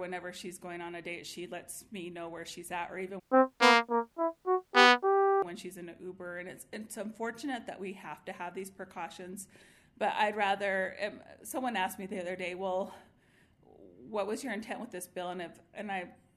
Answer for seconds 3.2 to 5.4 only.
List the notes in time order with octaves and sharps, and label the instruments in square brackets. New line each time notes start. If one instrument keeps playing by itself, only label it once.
[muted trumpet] C4
[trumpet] A#3 [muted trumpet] B3
[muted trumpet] A#3
E4
F#4
[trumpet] B3 [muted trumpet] G4
[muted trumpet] G4